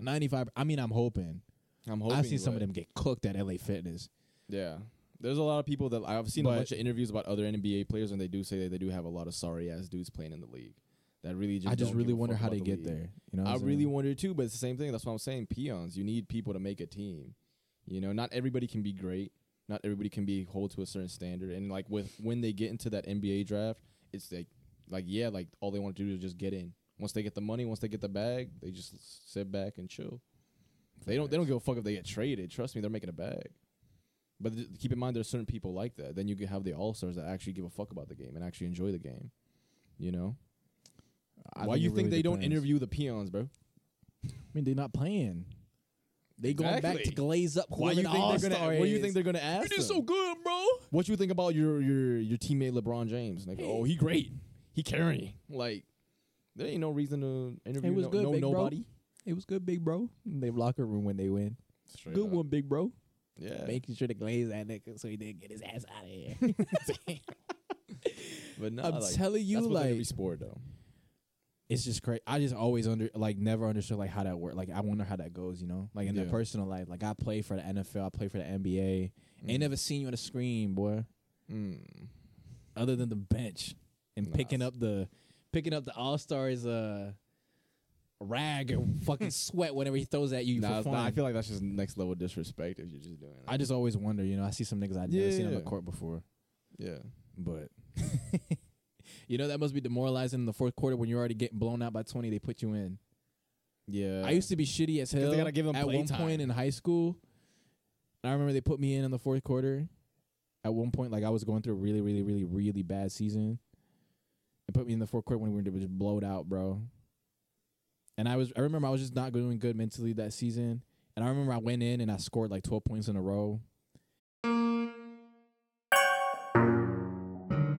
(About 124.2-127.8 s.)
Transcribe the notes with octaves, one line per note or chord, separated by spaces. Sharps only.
A#3
C#5 F#5 G5 C#6 G6
F#2 A#2
D3 D#3 F#3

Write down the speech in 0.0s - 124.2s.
ninety five. I mean, I'm hoping. I'm hoping. I've seen some of them get cooked at LA Fitness. Yeah, there's a lot of people that I've seen But- a bunch of interviews about other NBA players, and they do say that they do have a lot of sorry ass dudes playing in the league. That really just I just really wonder how they the get league. there. You know, what I saying? really wonder too, but it's the same thing. That's what I'm saying. Peons, you need people to make a team. You know, not everybody can be great. Not everybody can be hold to a certain standard. And like with when they get into that NBA draft, it's like, like yeah, like all they want to do is just get in. Once they get the money, once they get the bag, they just sit back and chill. They don't. They don't give a fuck if they get traded. Trust me, they're making a bag. But th- keep in mind, there's certain people like that. Then you can have the all stars that actually give a fuck about the game and actually enjoy the game. You know, I why you think really they don't interview the peons, bro? I mean, they're not playing. They going back Exactly. to glaze up. Why you think they're gonna? What do you think they're gonna ask? You did them? so good, bro. What you think about your your your teammate LeBron James? Like, oh, he great. He carrying. Like, there ain't no reason to interview. It was no, good, no big bro. nobody. It was good, big bro. In their locker room when they win. Straight good up. one, big bro. Yeah. Making sure to glaze that nigga so he didn't get his ass out of here. but no, I'm like, telling you, that's within every sport though. It's just crazy. I just always under like never understood like how that works. Like I wonder how that goes. You know, like in their Yeah. personal life. Like I play for the NFL. I play for the NBA. Ain't never seen you on the screen, boy. Mm. Other than the bench and Nah. picking up the picking up the All Stars uh rag and fucking sweat whenever he throws at you. Nah, I feel like that's just next level disrespect if you're just doing that. I just always wonder. You know, I see some niggas I've never seen on the court before. yeah. But you know that must be demoralizing in the fourth quarter when you're already getting blown out by twenty. They put you in. Yeah. I used to be shitty as hell. they gotta give 'em at one playtime. point in high school. I remember they put me in in the fourth quarter. At one point, like I was going through a really, really, really, really bad season. and put me in the fourth quarter when we were just blowed out, bro. and I was I remember I was just not doing good mentally that season. And I remember I went in and I scored like 12 points in a row.